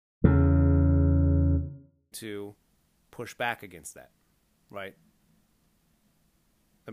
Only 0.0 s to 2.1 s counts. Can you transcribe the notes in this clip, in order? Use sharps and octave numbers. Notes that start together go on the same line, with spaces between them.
E2 C#3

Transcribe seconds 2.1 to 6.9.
to push back against that. Right? That